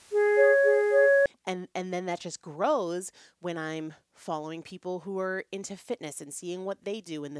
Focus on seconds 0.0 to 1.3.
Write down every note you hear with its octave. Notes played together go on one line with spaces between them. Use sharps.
G#4
C#5
G#4
C#5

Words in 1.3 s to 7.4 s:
and and then that just grows when I'm following people who are into fitness and seeing what they do and the